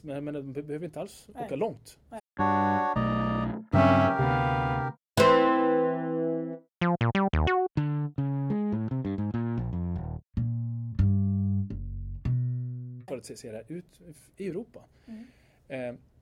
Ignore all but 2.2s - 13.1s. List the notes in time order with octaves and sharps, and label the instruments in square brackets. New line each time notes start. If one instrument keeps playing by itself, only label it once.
[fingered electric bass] G2 [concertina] D4 F#4 C#5
[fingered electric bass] B1 B2 A3 [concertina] D5 D#5 A#5
[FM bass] G2 [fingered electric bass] C#3 F#3 C4 [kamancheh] C#4 E5 [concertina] G4 A#4
[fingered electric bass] D2 [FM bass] C3 [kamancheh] B3 F5
[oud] E3 C4
[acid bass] F3
A#2
G3
D#2
F#4
[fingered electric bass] D3
C#3
G#3
A2
C3
G2
G#2
A#2
A#1
F2
D#1
[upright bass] A#2
G2
F#1
B2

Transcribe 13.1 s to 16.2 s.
för att se, se det här. Ut i Europa. Mm. Eh,